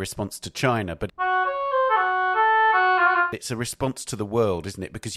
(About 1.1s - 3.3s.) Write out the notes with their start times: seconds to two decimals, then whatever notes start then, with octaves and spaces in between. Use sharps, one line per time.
1.19 F#4
1.45 C#5
1.71 C5
1.90 A4
1.96 F#4
2.35 A4
2.73 F#4
2.98 F4
3.07 F#4
3.15 F4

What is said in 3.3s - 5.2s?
it's a response to the world, isn't it? Because